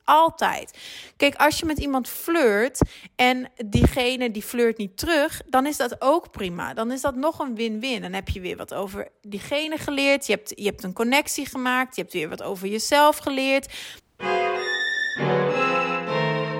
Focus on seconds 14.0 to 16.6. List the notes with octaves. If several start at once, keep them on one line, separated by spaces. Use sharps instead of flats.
F#4 G#4 B4 C5 F5
A6 A#6
D3 F#3 G#3 A#3 B3
F3 C4 G#4 B4 E6
D#3 A3 A#4 C5